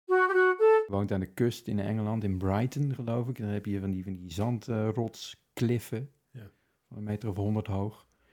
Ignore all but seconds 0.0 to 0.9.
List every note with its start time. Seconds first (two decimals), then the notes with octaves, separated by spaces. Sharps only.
0.09 F#4
0.28 G4
0.33 F#4
0.57 A4